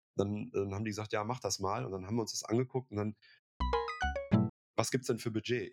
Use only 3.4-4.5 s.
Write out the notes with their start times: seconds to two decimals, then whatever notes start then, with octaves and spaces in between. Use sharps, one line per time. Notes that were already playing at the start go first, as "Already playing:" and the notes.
3.60 B1 B5
3.73 A#4 G#5 B5 C6
3.88 D#6 B6
4.01 C#2 F#5 F#6
4.16 C#5
4.32 G#2 B2 F#3 G3 A3 E4